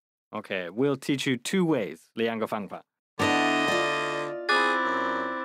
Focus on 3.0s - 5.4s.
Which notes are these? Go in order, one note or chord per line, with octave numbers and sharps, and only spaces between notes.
D3 B3 D4 E4 D#5 F7
F4 D5
C4 E4 G#4 D6 F#6 A6
F#2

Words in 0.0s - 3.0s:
Okay, we'll teach you two ways，两个方法。